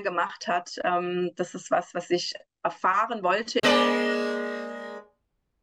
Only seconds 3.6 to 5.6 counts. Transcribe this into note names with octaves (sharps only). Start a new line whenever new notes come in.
G#3 A#3 D5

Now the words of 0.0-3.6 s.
gemacht hat. Ähm, das ist was, was ich erfahren wollte,